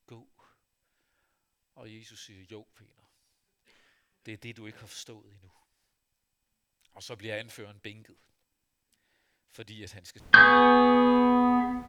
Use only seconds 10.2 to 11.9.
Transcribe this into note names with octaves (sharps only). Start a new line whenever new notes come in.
B3 G#4 C#6 D#6 G6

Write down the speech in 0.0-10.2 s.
gå. Og Jesus siger, jo Peter, det er det, du ikke har forstået endnu. Og så bliver anføreren bænket, fordi at han skal